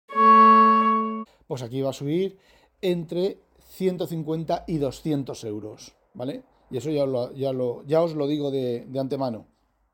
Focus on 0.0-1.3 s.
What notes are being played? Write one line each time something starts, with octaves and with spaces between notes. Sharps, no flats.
A3 C#5